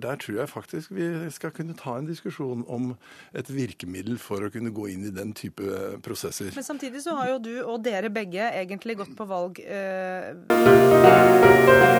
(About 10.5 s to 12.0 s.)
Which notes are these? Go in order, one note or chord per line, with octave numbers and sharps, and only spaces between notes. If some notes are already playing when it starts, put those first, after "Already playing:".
Already playing: A#3 D#4 F4
C3 F4
D#4
F#3 A#3 C#4
F4
C3 A#4
C5
F#3 A#3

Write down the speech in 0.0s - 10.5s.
Der tror jeg faktisk vi skal kunne ta en diskusjon om et virkemiddel for å kunne gå inn i den type prosesser. Men samtidig så har jo du og dere begge egentlig gått på valg eh,